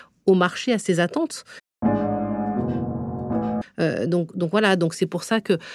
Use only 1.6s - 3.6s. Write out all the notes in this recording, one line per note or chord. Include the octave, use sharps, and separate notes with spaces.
A1 G#2 G#3 D4
F#1 E2 B2
A1 A2 E3